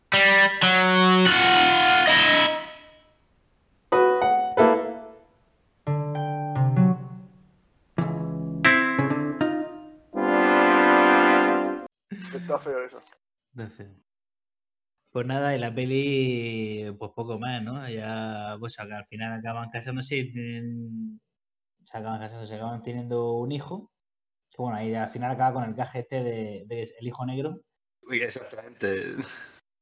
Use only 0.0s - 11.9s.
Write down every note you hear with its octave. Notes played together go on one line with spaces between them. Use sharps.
G3
F#3
F4 F#5
E4 D#5
F#4 B4 D#6
F#5
A#3 E4 A4 B4
D3
G5
C3
F#3
C#2 E3
C4 E4
C#3
D3
D#4 F4
G3 B3 C4 D4 F4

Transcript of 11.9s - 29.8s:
Está feo eso. Pues nada, y la peli, pues poco más, ¿no? Ya, pues al final acaban casándose y tienen- se acaban casando, se acaban teniendo un hijo. Que bueno, ahí al final acaba con el caje este de, de el hijo negro Uy, exactamente.